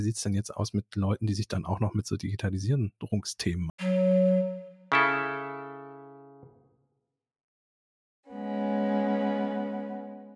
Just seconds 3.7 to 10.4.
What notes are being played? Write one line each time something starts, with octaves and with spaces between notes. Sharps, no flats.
F#3
C#3 E4 A4
G#3 B3 C#4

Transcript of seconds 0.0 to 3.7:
Wie sieht's denn jetzt aus mit Leuten, die sich dann auch noch mit so Digitalisierungsthemen